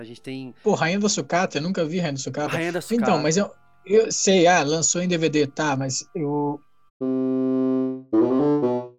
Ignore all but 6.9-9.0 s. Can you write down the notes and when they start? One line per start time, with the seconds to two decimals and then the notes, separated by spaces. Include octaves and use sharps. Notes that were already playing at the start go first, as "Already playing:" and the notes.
7.02 C3
8.13 A2
8.21 B2
8.30 C3
8.40 D3
8.62 B2